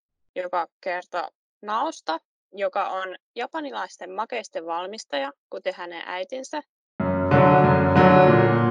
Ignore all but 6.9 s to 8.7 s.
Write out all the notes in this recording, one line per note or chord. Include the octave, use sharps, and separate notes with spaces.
F#2
D3 F#3
F#2
D3 F#3
A#2